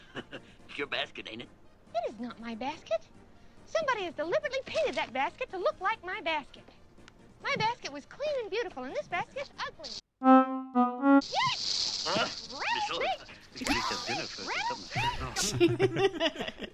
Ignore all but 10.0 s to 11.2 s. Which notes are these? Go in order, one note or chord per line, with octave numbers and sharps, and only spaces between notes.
C4
B3
C#4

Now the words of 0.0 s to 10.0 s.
it's your basket, ain't it? It is not my basket. Somebody has deliberately painted that basket to look like my basket. My basket was clean and beautiful, and this basket's ugly.